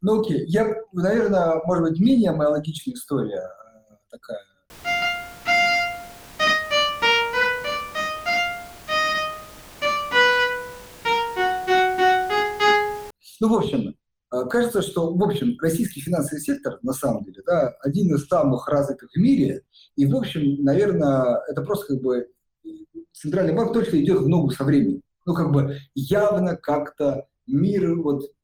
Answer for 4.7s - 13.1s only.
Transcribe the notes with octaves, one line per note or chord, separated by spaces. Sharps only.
F5
F5
D#5
D5
A#4
B4
D5
D#5
F5
D#5
D5
B4
A#4
F#4
F#4
F#4
G#4
G#4